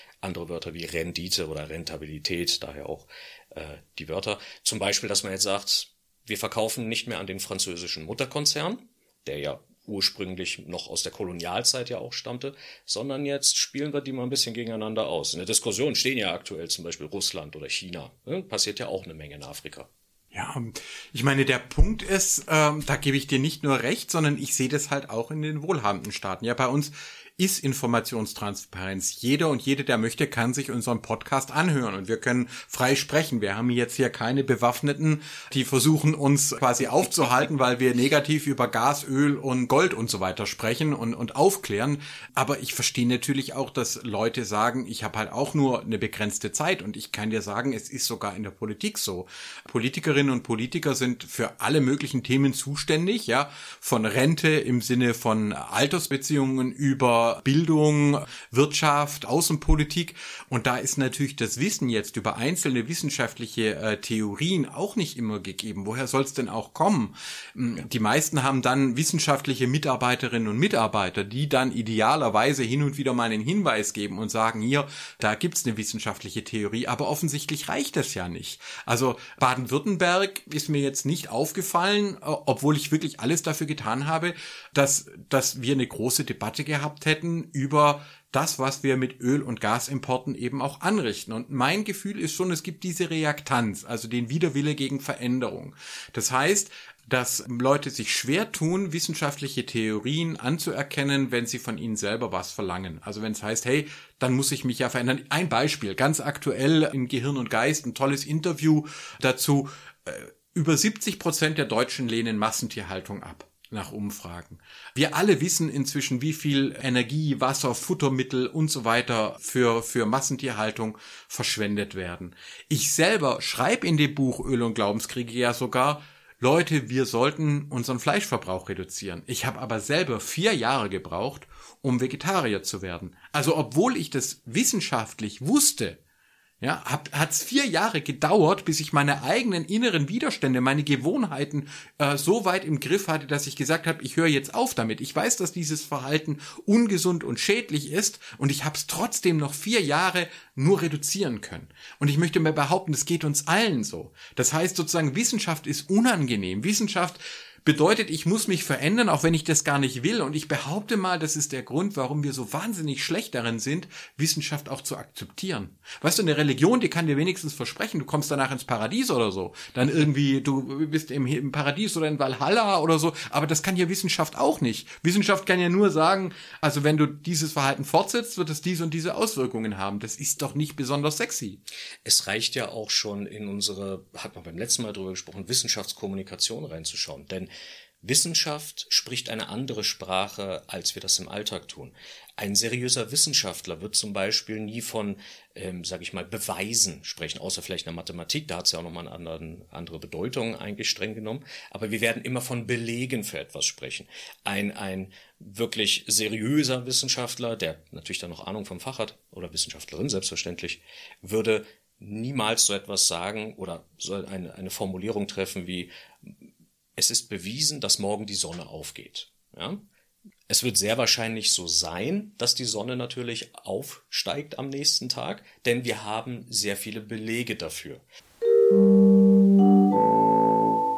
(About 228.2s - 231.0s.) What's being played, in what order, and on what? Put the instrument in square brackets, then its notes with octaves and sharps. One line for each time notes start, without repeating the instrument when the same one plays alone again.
[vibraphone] G4 A#4
[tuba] G3
[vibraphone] D4 F#5
[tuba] A1 [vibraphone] B4 A5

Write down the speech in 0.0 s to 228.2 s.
andere Wörter wie Rendite oder Rentabilität, daher auch äh, die Wörter. Zum Beispiel, dass man jetzt sagt, wir verkaufen nicht mehr an den französischen Mutterkonzern, der ja ursprünglich noch aus der Kolonialzeit ja auch stammte, sondern jetzt spielen wir die mal ein bisschen gegeneinander aus. In der Diskussion stehen ja aktuell zum Beispiel Russland oder China. Passiert ja auch eine Menge in Afrika. Ja, ich meine, der Punkt ist, ähm, da gebe ich dir nicht nur recht, sondern ich sehe das halt auch in den wohlhabenden Staaten. Ja, bei uns ist Informationstransparenz. Jeder und jede, der möchte, kann sich unseren Podcast anhören und wir können frei sprechen. Wir haben jetzt hier keine Bewaffneten, die versuchen uns quasi aufzuhalten, weil wir negativ über Gas, Öl und Gold und so weiter sprechen und, und aufklären. Aber ich verstehe natürlich auch, dass Leute sagen, ich habe halt auch nur eine begrenzte Zeit und ich kann dir sagen, es ist sogar in der Politik so. Politikerinnen und Politiker sind für alle möglichen Themen zuständig, ja, von Rente im Sinne von Altersbeziehungen über Bildung, Wirtschaft, Außenpolitik. Und da ist natürlich das Wissen jetzt über einzelne wissenschaftliche äh, Theorien auch nicht immer gegeben. Woher soll es denn auch kommen? Hm, die meisten haben dann wissenschaftliche Mitarbeiterinnen und Mitarbeiter, die dann idealerweise hin und wieder mal einen Hinweis geben und sagen, hier, da gibt's eine wissenschaftliche Theorie, aber offensichtlich reicht das ja nicht. Also Baden-Württemberg ist mir jetzt nicht aufgefallen, äh, obwohl ich wirklich alles dafür getan habe, dass, dass wir eine große Debatte gehabt hätten hätten über das, was wir mit Öl- und Gasimporten eben auch anrichten. Und mein Gefühl ist schon, es gibt diese Reaktanz, also den Widerwille gegen Veränderung. Das heißt, dass Leute sich schwer tun, wissenschaftliche Theorien anzuerkennen, wenn sie von ihnen selber was verlangen. Also wenn es heißt, hey, dann muss ich mich ja verändern. Ein Beispiel, ganz aktuell in Gehirn und Geist, ein tolles Interview dazu. Äh, über 70 Prozent der Deutschen lehnen Massentierhaltung ab nach Umfragen. Wir alle wissen inzwischen, wie viel Energie, Wasser, Futtermittel und so weiter für, für Massentierhaltung verschwendet werden. Ich selber schreibe in dem Buch Öl und Glaubenskriege ja sogar, Leute, wir sollten unseren Fleischverbrauch reduzieren. Ich habe aber selber vier Jahre gebraucht, um Vegetarier zu werden. Also obwohl ich das wissenschaftlich wusste, ja, hat es vier Jahre gedauert, bis ich meine eigenen inneren Widerstände, meine Gewohnheiten äh, so weit im Griff hatte, dass ich gesagt habe, ich höre jetzt auf damit. Ich weiß, dass dieses Verhalten ungesund und schädlich ist und ich habe es trotzdem noch vier Jahre nur reduzieren können. Und ich möchte mir behaupten, es geht uns allen so. Das heißt sozusagen, Wissenschaft ist unangenehm. Wissenschaft bedeutet, ich muss mich verändern, auch wenn ich das gar nicht will. Und ich behaupte mal, das ist der Grund, warum wir so wahnsinnig schlecht darin sind, Wissenschaft auch zu akzeptieren. Weißt du, eine Religion, die kann dir wenigstens versprechen, du kommst danach ins Paradies oder so. Dann irgendwie, du bist im, im Paradies oder in Valhalla oder so. Aber das kann ja Wissenschaft auch nicht. Wissenschaft kann ja nur sagen, also wenn du dieses Verhalten fortsetzt, wird es diese und diese Auswirkungen haben. Das ist doch nicht besonders sexy. Es reicht ja auch schon in unsere, hat man beim letzten Mal drüber gesprochen, Wissenschaftskommunikation reinzuschauen. Denn Wissenschaft spricht eine andere Sprache, als wir das im Alltag tun. Ein seriöser Wissenschaftler wird zum Beispiel nie von, ähm, sage ich mal, Beweisen sprechen, außer vielleicht in der Mathematik, da hat es ja auch nochmal eine andere, andere Bedeutung eigentlich streng genommen. Aber wir werden immer von Belegen für etwas sprechen. Ein, ein wirklich seriöser Wissenschaftler, der natürlich dann noch Ahnung vom Fach hat, oder Wissenschaftlerin selbstverständlich, würde niemals so etwas sagen oder soll eine, eine Formulierung treffen wie es ist bewiesen, dass morgen die Sonne aufgeht. Ja? Es wird sehr wahrscheinlich so sein, dass die Sonne natürlich aufsteigt am nächsten Tag, denn wir haben sehr viele Belege dafür.